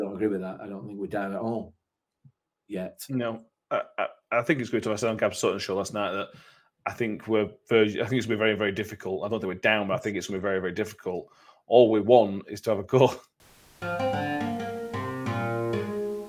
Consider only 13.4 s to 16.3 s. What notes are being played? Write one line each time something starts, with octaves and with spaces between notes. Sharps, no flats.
F3
C4
D3
A#3
A#3
C3
A#2
G#3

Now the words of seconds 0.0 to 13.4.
don't agree with that. I don't think we're down at all yet. No, I, I, I think it's good to. I said on Gab Sutton show last night that I think we're. Very, I think it's going to be very, very difficult. I don't think we're down, but I think it's going to be very, very difficult all we want is to have a go.